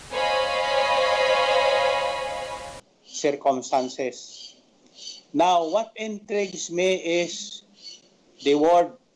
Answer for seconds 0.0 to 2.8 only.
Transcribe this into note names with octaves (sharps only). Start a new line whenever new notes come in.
C5 C#5 D#5 F5 G#5 B5